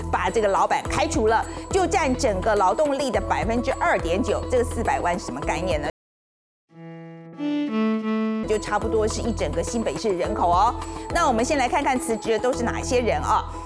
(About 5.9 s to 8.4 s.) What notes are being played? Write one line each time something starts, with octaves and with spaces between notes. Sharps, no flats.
E3
D4
A3
A3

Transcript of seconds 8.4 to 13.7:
就差不多是一整个新北市人口哦。那我们先来看看辞职都是哪些人啊？